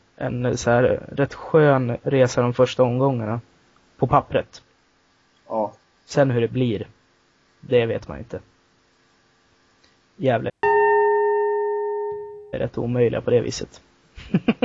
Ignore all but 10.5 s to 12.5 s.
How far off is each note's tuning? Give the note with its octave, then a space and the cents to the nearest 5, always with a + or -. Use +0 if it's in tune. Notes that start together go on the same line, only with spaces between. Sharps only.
G#4 +0 G5 +0 A#5 -45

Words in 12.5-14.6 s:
är rätt omöjliga på det viset.